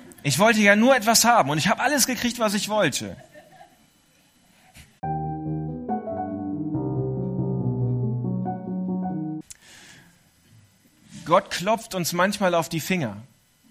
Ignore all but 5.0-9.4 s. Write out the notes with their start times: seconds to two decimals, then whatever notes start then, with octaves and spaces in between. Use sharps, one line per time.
5.03 D#2 G5
5.24 D#3
5.46 D#2
5.68 B3
5.88 A3 F#5
6.07 G2 E5
6.17 F#5
6.31 G2
6.53 D#3
6.74 C2
6.96 C3
7.17 F#3
7.38 C2
7.60 B2
7.81 B2
8.03 A3
8.24 F#3
8.45 F#3 F#5
8.67 F#3
8.88 F#3
9.03 F#5
9.10 D#3